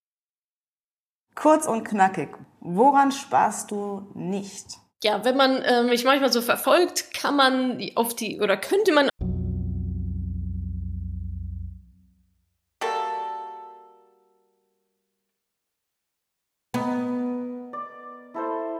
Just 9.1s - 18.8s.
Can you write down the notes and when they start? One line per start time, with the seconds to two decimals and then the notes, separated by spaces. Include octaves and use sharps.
9.21 B1 F2 F#3
12.81 G3 A#3 F#4 A4
16.74 B3 A#4 D#5
17.73 D5
18.34 E4 A4 C5